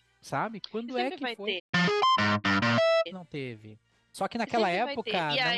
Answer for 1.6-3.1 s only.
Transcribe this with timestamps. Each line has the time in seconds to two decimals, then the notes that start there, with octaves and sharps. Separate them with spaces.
1.74 F3
1.87 G#4
2.03 C6
2.18 G#2
2.45 G2
2.62 A#2
2.78 E5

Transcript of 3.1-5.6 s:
que não teve? Só que naquela Sempre época aí...